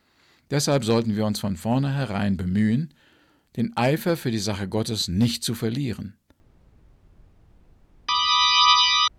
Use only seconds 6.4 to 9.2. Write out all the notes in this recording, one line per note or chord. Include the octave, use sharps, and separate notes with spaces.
B5 D6 D#6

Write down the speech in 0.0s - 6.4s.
Deshalb sollten wir uns von vornherein bemühen, den Eifer für die Sache Gottes nicht zu verlieren.